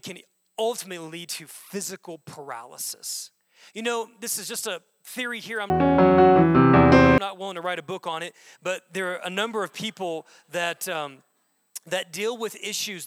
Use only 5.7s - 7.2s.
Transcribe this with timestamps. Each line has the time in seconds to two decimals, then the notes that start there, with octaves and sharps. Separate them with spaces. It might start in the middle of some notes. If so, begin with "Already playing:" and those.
Already playing: E2 F#4
5.80 C#4
5.98 F#3
6.18 F#4
6.36 E3
6.55 C3
6.73 E2
6.92 C4